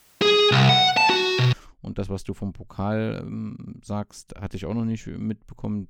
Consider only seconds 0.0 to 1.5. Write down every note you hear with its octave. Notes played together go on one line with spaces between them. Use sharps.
G#4
C2
F#5
A5
F#4
B2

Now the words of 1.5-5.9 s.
Und das, was du vom Pokal ähm, sagst, hatte ich auch noch nicht mitbekommen.